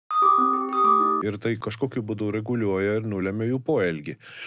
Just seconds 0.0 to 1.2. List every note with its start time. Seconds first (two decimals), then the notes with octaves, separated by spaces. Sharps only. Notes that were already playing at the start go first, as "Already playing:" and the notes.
0.11 D#6
0.22 G4 D6
0.38 C4
0.53 G4
0.69 G4 D#6
0.84 A3 D6
1.00 D#4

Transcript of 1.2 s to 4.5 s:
Ir tai kažkokiu būdu reguliuoja ir nulėmė jų poelgį.